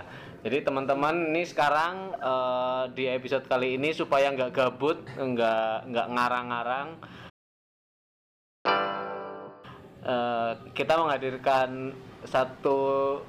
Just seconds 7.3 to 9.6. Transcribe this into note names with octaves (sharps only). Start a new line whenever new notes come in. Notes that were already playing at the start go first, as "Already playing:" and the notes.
A1 G2 D3 G3 D5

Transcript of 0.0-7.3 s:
Jadi teman-teman ini sekarang eh, di episode kali ini supaya nggak gabut, nggak nggak ngarang-ngarang,